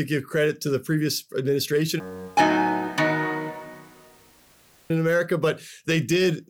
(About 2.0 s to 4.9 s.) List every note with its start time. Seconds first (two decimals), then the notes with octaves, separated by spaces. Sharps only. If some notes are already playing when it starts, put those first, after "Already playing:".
Already playing: F#2
2.37 A2 F#3 B3 D#4 G#5
2.98 D#3 F#3 B3 D#4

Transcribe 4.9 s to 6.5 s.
in America, but they did